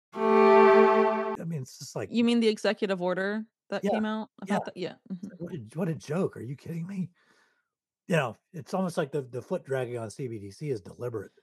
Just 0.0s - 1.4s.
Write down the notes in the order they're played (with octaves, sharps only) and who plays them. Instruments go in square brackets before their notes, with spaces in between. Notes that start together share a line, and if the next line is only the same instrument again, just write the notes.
[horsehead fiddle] A3 G4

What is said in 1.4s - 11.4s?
I mean, it's just like you mean the executive order that yeah. came out. yeah, that, yeah. Mm-hmm. What, a, what a joke! Are you kidding me? You know, it's almost like the, the foot dragging on CBDC is deliberate.